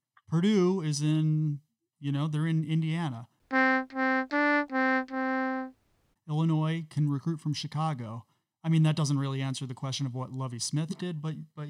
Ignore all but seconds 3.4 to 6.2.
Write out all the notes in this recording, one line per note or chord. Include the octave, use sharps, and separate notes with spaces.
C4
C4
D4
C4
C4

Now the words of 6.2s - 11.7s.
Illinois can recruit from Chicago. I mean, that doesn't really answer the question of what Lovie Smith did, but but